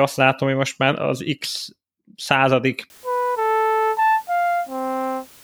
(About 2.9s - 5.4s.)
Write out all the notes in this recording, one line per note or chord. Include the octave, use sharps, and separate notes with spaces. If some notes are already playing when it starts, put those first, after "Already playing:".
B4
A4
A5
F5
C4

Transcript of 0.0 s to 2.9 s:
azt látom, hogy most már az X századik